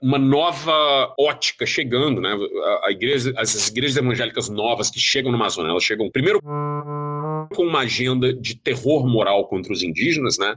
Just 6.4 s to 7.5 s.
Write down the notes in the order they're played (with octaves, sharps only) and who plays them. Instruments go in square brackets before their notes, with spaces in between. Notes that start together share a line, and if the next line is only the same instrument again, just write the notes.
[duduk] D3
D3
D#3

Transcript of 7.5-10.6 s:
com uma agenda de terror moral contra os indígenas, né?